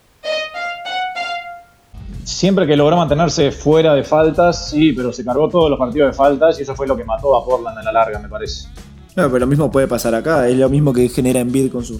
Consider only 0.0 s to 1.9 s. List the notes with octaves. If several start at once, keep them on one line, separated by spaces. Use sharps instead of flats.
D#5
F5
F#5
F5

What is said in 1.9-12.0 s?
siempre que logró mantenerse fuera de faltas, sí, pero se cargó todos los partidos de faltas y eso fue lo que mató a Portland a la larga, me parece. No, pero lo mismo puede pasar acá, es lo mismo que genera Embiid con sus